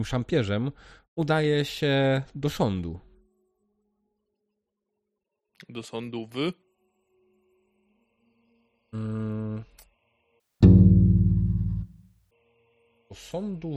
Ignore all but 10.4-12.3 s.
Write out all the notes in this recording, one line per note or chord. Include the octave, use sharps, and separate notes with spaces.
A1 F#2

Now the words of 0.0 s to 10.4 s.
szampierzem udaje się do sądu. Do sądu w. Mm.